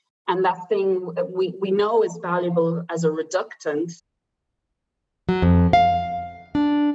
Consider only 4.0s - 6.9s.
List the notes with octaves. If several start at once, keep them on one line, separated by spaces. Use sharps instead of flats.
F#3
F2
F5
D4